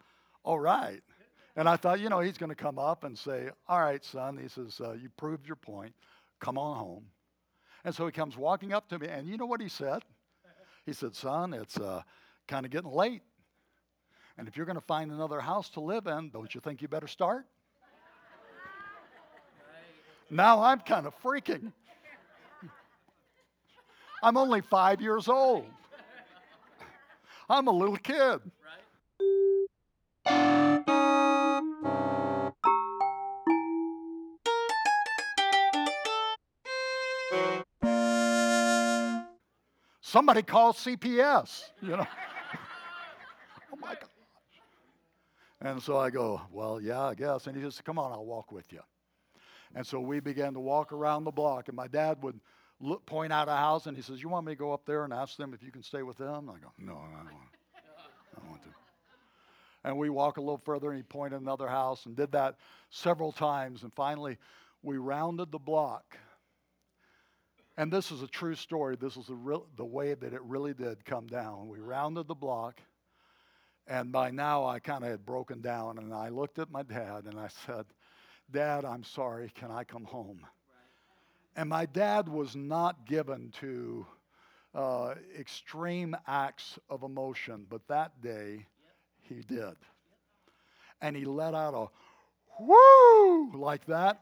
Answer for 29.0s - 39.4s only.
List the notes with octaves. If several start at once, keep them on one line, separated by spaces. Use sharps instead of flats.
G4
D4 D5 F5 F#5
C#4 D#4 D#6
G2 C3 C#4
G4 A#5 E6
G5
E4 G#5
A#4
A5
G#5
A5
G#5
G4
G4
D4
D5
A4
C5
E3 F#3
A#3 F4 D5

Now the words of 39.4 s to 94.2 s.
Somebody call CPS, you know. oh my gosh. And so I go, well, yeah, I guess. And he says, come on, I'll walk with you. And so we began to walk around the block, and my dad would look, point out a house, and he says, you want me to go up there and ask them if you can stay with them? I go, no, I don't want, I don't want to. And we walk a little further, and he pointed another house, and did that several times. And finally, we rounded the block and this is a true story. This is real, the way that it really did come down. We rounded the block, and by now I kind of had broken down. And I looked at my dad and I said, Dad, I'm sorry. Can I come home? And my dad was not given to uh, extreme acts of emotion, but that day he did. And he let out a whoo, like that.